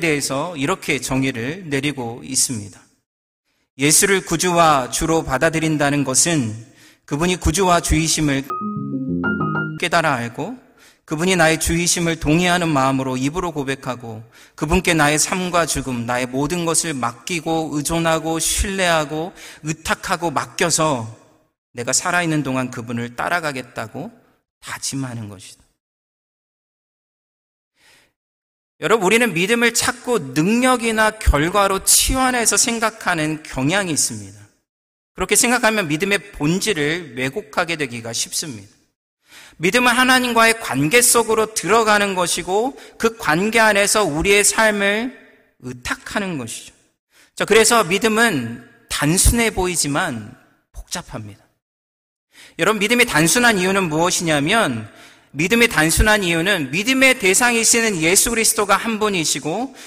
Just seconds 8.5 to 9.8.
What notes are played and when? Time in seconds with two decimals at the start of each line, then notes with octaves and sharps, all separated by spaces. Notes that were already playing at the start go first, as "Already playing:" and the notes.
Already playing: D#6
8.61 G#3
8.76 C#3
8.92 C4
9.08 F2
9.24 G#3 F6
9.39 D#3 D#6
9.55 F6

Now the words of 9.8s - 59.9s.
깨달아 알고 그분이 나의 주이심을 동의하는 마음으로 입으로 고백하고 그분께 나의 삶과 죽음, 나의 모든 것을 맡기고 의존하고 신뢰하고 의탁하고 맡겨서 내가 살아있는 동안 그분을 따라가겠다고 다짐하는 것이다. 여러분, 우리는 믿음을 찾고 능력이나 결과로 치환해서 생각하는 경향이 있습니다. 그렇게 생각하면 믿음의 본질을 왜곡하게 되기가 쉽습니다. 믿음은 하나님과의 관계 속으로 들어가는 것이고 그 관계 안에서 우리의 삶을 의탁하는 것이죠. 자, 그래서 믿음은 단순해 보이지만 복잡합니다. 여러분, 믿음이 단순한 이유는 무엇이냐면 믿음이 단순한 이유는 믿음의 대상이시는 예수 그리스도가 한 분이시고